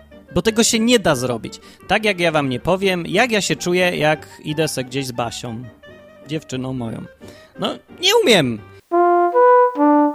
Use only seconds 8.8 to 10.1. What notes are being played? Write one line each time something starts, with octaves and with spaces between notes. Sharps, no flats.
F4
B4
D4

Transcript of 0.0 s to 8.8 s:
Bo tego się nie da zrobić. Tak jak ja wam nie powiem, jak ja się czuję, jak idę se gdzieś z Basią, dziewczyną moją. No, nie umiem.